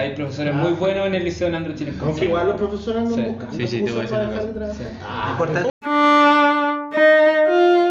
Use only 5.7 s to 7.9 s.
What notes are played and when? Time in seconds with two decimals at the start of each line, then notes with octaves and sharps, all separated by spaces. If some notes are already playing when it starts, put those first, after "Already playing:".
5.87 D4
6.94 D#4
7.47 F4